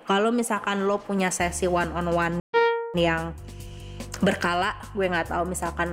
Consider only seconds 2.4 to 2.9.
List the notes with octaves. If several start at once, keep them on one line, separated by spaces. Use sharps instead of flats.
A#4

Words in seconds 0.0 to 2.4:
Kalau misalkan lo punya sesi one on one